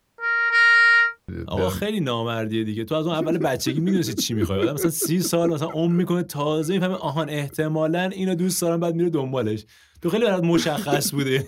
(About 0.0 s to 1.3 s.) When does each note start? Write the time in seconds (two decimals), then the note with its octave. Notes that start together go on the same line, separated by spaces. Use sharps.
0.21 A#4
0.51 A#4